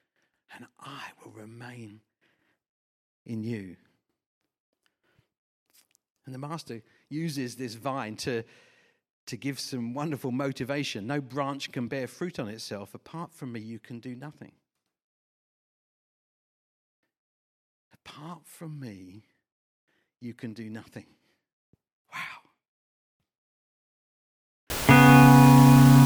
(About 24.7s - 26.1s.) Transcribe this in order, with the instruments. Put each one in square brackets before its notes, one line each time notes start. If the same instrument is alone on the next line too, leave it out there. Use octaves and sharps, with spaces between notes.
[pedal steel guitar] C#3 B3